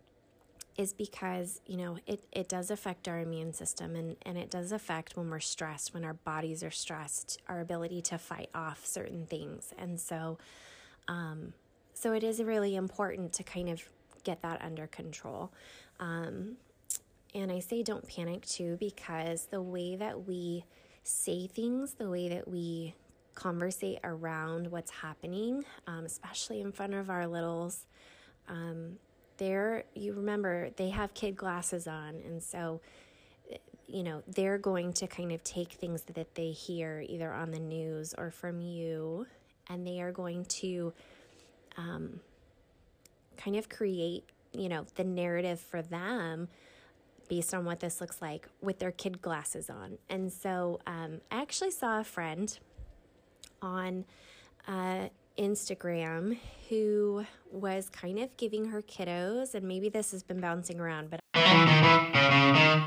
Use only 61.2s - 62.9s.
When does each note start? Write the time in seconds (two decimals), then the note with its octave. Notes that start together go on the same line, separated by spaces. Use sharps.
61.36 E3
61.46 F#3
61.52 E3
61.68 D#3
61.84 E3
62.16 C#3
62.32 C#3
62.56 D#3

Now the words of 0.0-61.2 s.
is because you know it, it does affect our immune system and, and it does affect when we're stressed when our bodies are stressed our ability to fight off certain things. And so um, so it is really important to kind of get that under control. Um, and i say don't panic too because the way that we say things the way that we conversate around what's happening um, especially in front of our littles um, they're you remember they have kid glasses on and so you know they're going to kind of take things that they hear either on the news or from you and they are going to um, kind of create you know the narrative for them based on what this looks like with their kid glasses on. And so um, i actually saw a friend on uh, Instagram who was kind of giving her kiddos, and maybe this has been bouncing around, but